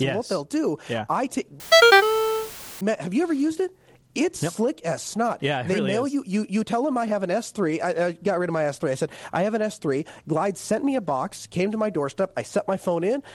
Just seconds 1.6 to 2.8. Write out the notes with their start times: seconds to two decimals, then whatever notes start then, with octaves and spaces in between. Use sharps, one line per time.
1.72 E5
1.82 A#4
1.92 G4
2.02 A4